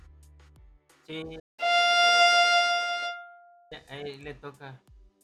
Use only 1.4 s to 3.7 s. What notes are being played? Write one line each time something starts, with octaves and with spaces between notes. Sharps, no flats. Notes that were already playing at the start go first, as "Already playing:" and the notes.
F5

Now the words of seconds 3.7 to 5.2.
ahí le toca.